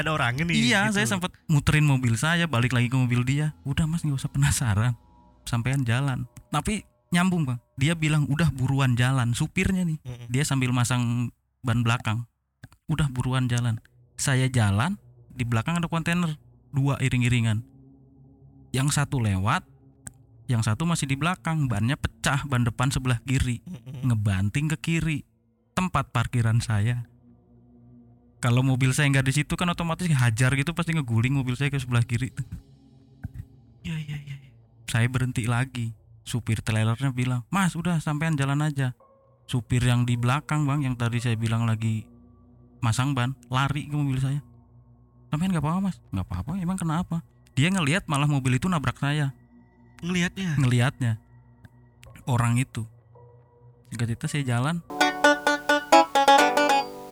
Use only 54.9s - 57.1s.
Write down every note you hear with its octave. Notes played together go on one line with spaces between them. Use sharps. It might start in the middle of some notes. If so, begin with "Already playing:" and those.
Already playing: D3 F#3
D4 F#4
D4
D4
D4
C#4 E4
C#4
C#4
D3 G3 B3 D4
D4
C#4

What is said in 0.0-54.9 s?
ada orangnya nih. Iya, gitu. saya sempat muterin mobil saya, balik lagi ke mobil dia. Udah mas, nggak usah penasaran. Sampean jalan. Tapi nyambung bang. Dia bilang udah buruan jalan. Supirnya nih, Mm-mm. dia sambil masang ban belakang. Udah buruan jalan. Saya jalan, di belakang ada kontainer dua iring-iringan. Yang satu lewat, yang satu masih di belakang. Bannya pecah, ban depan sebelah kiri ngebanting ke kiri tempat parkiran saya. Kalau mobil saya nggak di situ kan otomatis hajar gitu pasti ngeguling mobil saya ke sebelah kiri. tuh. Iya, iya, iya. iya. Saya berhenti lagi. Supir trailernya bilang, Mas udah sampean jalan aja. Supir yang di belakang bang, yang tadi saya bilang lagi masang ban, lari ke mobil saya. Sampean nggak apa-apa mas? Nggak apa-apa. Emang kenapa? Dia ngelihat malah mobil itu nabrak saya. Ngelihatnya. Ngelihatnya orang itu. Singkat cerita saya jalan